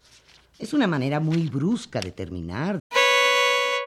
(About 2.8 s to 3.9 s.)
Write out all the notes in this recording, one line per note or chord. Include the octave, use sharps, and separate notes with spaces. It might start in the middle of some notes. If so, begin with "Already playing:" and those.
B4 C#5